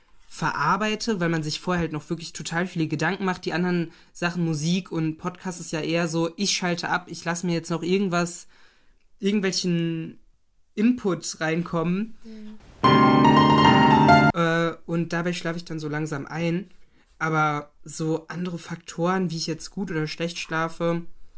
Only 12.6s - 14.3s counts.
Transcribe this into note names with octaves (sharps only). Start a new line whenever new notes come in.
D2 C3 D#3 G3 C6
A#5
C6
A#5
C6
D2 C3 D#3 G3 A#5
A5
F5